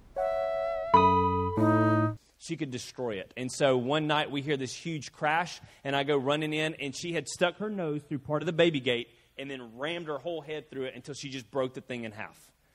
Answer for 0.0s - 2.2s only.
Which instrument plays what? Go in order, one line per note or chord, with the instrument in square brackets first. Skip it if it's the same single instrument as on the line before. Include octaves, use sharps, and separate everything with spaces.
[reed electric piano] C#5 F#5 [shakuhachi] E5
[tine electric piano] F#2 D#6 [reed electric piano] A4 [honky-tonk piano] B5
[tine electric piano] A2 [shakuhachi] D#4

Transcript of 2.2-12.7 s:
she could destroy it. And so one night we hear this huge crash, and I go running in, and she had stuck her nose through part of the baby gate and then rammed her whole head through it until she just broke the thing in half.